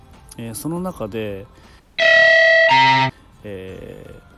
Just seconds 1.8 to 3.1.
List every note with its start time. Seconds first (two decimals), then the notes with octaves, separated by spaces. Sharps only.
2.00 D#5 E5
2.69 C3 A#5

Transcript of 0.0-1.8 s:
えその中で、